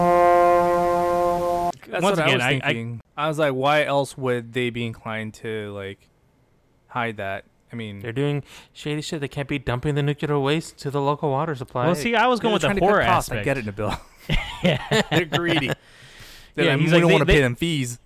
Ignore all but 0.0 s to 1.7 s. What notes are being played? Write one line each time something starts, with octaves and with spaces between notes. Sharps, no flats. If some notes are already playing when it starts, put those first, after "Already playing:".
Already playing: F3
F3